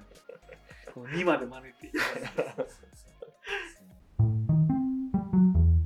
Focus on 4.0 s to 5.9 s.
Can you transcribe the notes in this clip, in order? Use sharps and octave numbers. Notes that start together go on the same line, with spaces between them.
A2
D#3
C4
G3
F#3
E2